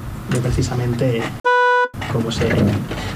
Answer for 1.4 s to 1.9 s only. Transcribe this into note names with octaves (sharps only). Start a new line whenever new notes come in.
B4